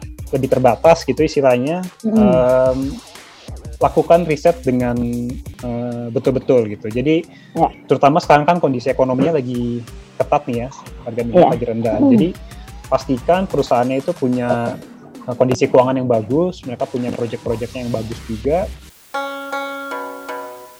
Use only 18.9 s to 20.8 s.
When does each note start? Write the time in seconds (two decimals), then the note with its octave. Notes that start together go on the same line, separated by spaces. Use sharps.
19.14 C#4
19.52 C#4
19.91 B2
20.29 B2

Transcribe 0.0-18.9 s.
lebih terbatas gitu istilahnya. Mm. Um, lakukan riset dengan betul betul-betul gitu. Jadi yeah. terutama sekarang kan kondisi ekonominya lagi ketat nih ya, harga minyak yeah. lagi rendah. Mm. Jadi pastikan perusahaannya itu punya uh, kondisi keuangan yang bagus, mereka punya proyek-proyeknya yang bagus juga.